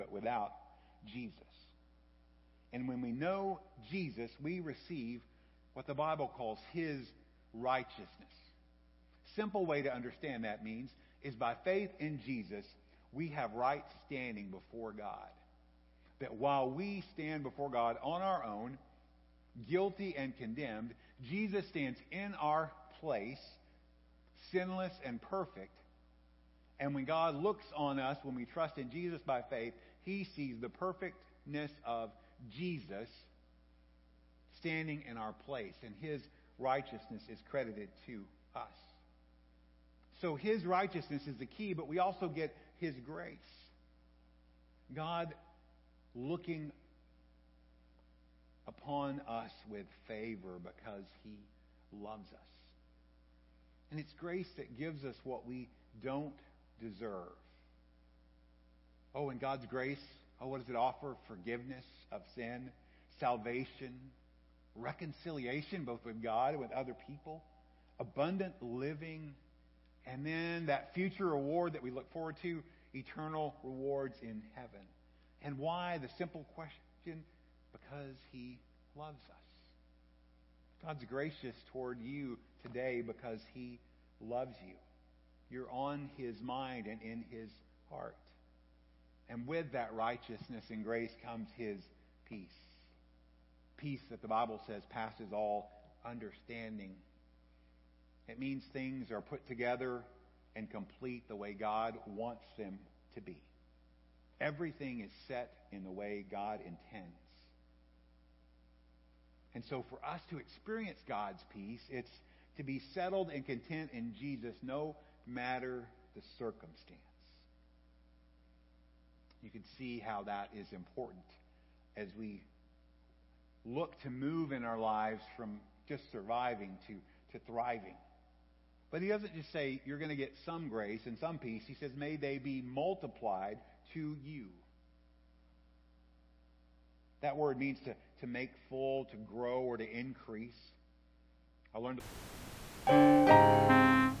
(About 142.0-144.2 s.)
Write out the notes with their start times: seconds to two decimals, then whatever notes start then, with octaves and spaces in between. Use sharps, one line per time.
142.87 D3 C5 G5
143.27 G#2 C#3 G4 D#5 A#5
143.69 C4